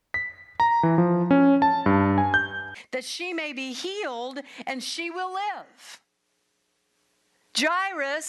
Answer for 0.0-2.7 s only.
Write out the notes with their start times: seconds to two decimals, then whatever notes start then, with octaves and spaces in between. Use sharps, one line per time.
0.14 B6
0.60 A#5
0.83 E3
0.98 F3
1.31 C#4
1.62 A5
1.86 G2
2.18 G#5
2.34 G6